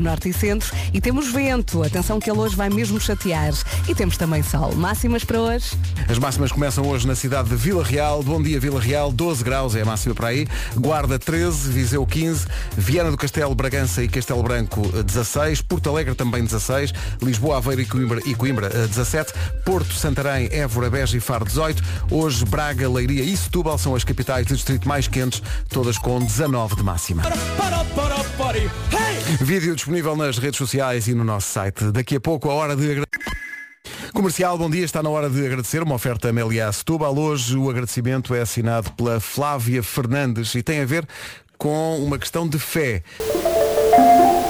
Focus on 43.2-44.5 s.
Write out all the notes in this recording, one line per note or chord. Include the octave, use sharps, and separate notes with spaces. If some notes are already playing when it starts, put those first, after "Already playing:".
Already playing: A4
F4 D5
E5
A4 D5
A4 D5
F5
C4
F5
F4
G5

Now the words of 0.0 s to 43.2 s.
norte e centro e temos vento. Atenção que ele hoje vai mesmo chatear. E temos também sol. Máximas para hoje? As máximas começam hoje na cidade de Vila Real. Bom dia, Vila Real. 12 graus é a máxima para aí. Guarda 13, Viseu 15, Viana do Castelo, Bragança e Castelo Branco 16, Porto Alegre também 16, Lisboa, Aveiro e Coimbra, e Coimbra eh, 17, Porto, Santarém, Évora, Beja e Faro 18. Hoje Braga, Leiria e Setúbal são as capitais do distrito mais quentes, todas com 19 de máxima. Vídeo disponível nas redes sociais e no nosso site. Daqui a pouco a hora de Comercial, bom dia, está na hora de agradecer uma oferta Amélia Setúbal. Hoje o agradecimento é assinado pela Flávia Fernandes e tem a ver com uma questão de fé